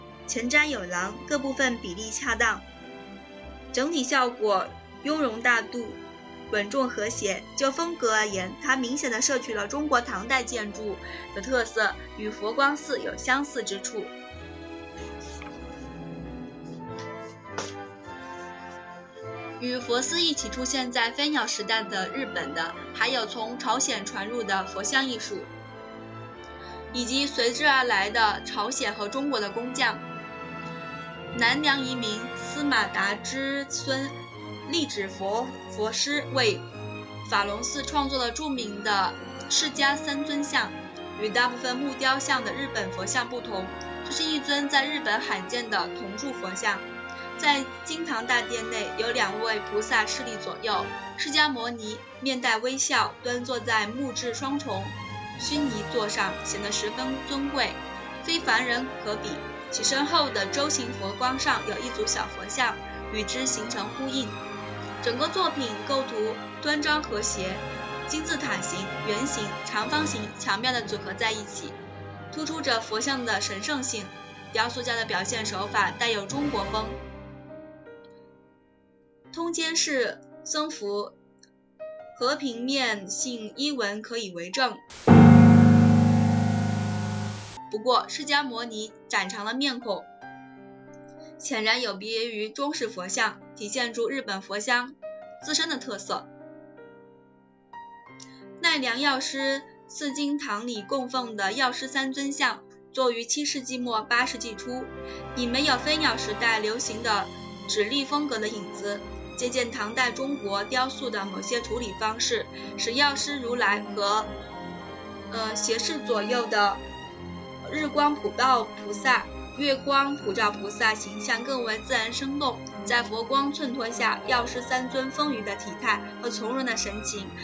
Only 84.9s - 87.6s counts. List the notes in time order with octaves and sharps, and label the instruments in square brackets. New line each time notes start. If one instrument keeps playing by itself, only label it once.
[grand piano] D#2 G#2 F#3 A#3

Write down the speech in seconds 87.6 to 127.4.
不过，释迦摩尼展长的面孔，显然有别于中式佛像，体现出日本佛像自身的特色。奈良药师四经堂里供奉的药师三尊像，作于七世纪末八世纪初，已没有飞鸟时代流行的直立风格的影子。借鉴唐代中国雕塑的某些处理方式，使药师如来和呃斜视左右的日光普照菩萨、月光普照菩萨形象更为自然生动。在佛光衬托下，药师三尊丰腴的体态和从容的神情，